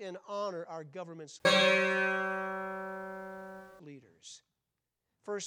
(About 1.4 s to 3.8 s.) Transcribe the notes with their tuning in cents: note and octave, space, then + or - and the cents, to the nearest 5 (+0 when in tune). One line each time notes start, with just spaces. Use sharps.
G3 -45 C#5 -40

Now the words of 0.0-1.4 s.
and honor our government's